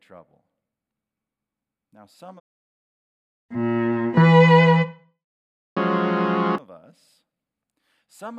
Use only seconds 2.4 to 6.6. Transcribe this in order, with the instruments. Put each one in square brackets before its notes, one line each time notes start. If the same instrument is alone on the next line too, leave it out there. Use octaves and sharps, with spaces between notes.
[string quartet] A#2
[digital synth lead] E3 [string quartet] B4
[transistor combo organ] F3 F#3 G#3 C#4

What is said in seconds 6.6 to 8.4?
of us, some